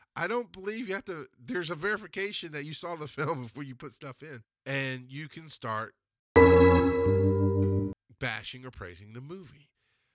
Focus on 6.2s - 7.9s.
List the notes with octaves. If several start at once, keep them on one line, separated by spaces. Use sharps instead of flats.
F2 C#4 A#4 B5 E6 B6
G2